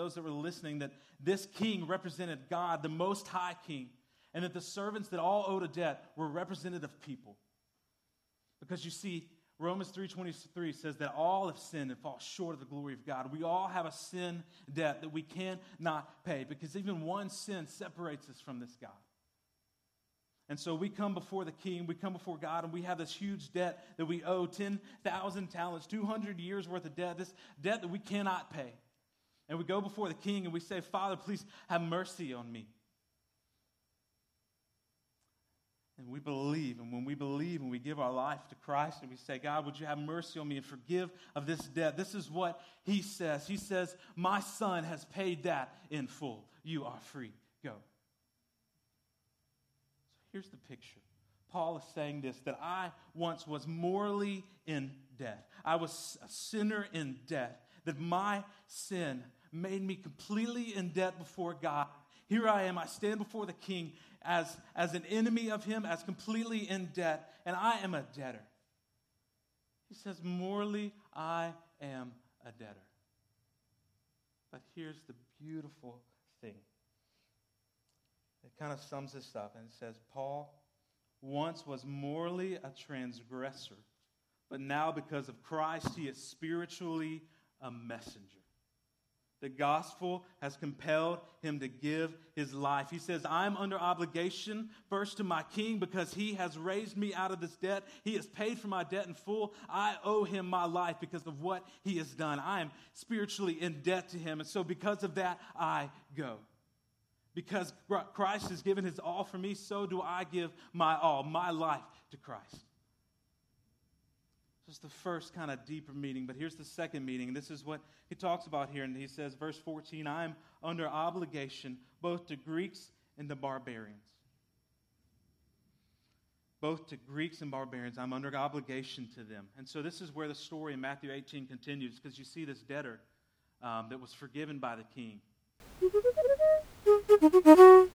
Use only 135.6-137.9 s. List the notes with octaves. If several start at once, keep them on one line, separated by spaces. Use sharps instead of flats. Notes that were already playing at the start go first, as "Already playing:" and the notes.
F#4
G#4
B4
D#5
B4
C#5
D#5
G#4
G#4
D#4
F#4
D#4
F#4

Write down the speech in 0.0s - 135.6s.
those that were listening that this king represented God, the Most High King, and that the servants that all owed a debt were representative people. Because you see, Romans 3:23 says that all have sinned and fall short of the glory of God. We all have a sin debt that we cannot pay because even one sin separates us from this God. And so we come before the king, we come before God, and we have this huge debt that we owe 10,000 talents, 200 years worth of debt, this debt that we cannot pay. And we go before the king and we say, Father, please have mercy on me. And we believe, and when we believe and we give our life to Christ and we say, God, would you have mercy on me and forgive of this debt? This is what he says. He says, My son has paid that in full. You are free. Go. Here's the picture. Paul is saying this that I once was morally in debt. I was a sinner in debt. That my sin made me completely in debt before God. Here I am. I stand before the king as, as an enemy of him, as completely in debt, and I am a debtor. He says, Morally, I am a debtor. But here's the beautiful thing it kind of sums this up, and it says, Paul once was morally a transgressor, but now because of Christ, he is spiritually a messenger. The gospel has compelled him to give his life. He says, I'm under obligation first to my king because he has raised me out of this debt. He has paid for my debt in full. I owe him my life because of what he has done. I am spiritually in debt to him. And so, because of that, I go. Because Christ has given his all for me, so do I give my all, my life to Christ. This is the first kind of deeper meaning, but here's the second meaning. This is what he talks about here. And he says, verse 14, I am under obligation both to Greeks and to barbarians. Both to Greeks and barbarians, I'm under obligation to them. And so this is where the story in Matthew 18 continues, because you see this debtor um, that was forgiven by the king.